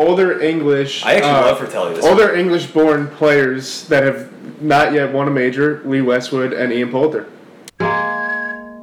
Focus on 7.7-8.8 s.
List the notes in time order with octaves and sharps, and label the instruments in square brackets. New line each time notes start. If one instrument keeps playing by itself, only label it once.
[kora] G#3 A#3 [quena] G#6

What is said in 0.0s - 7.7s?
older English. I actually uh, love Frittelli this Older English born players that have not yet won a major: Lee Westwood and Ian Poulter.